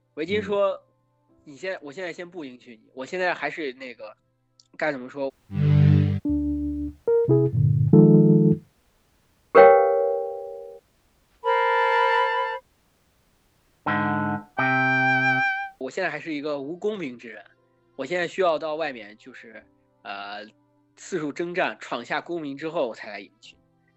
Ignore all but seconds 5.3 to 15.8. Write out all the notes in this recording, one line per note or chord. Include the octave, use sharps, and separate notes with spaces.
G2 D3
D2 D4
A#4
C3 E4 G#4
G2 A#2 D3
D#3 F3 G#3 D#4 F4 A4
G4 A#4 B4 C#5 F5 G5
A#4 C5 A5 B5
G#2 D3
C3 G5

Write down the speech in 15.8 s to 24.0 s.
我现在还是一个无功名之人，我现在需要到外面就是呃四处征战，闯下功名之后我才来迎娶。”